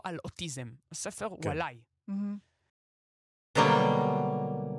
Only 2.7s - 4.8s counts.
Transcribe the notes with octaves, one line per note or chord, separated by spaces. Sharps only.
B2 D3 F#3 G3 A#3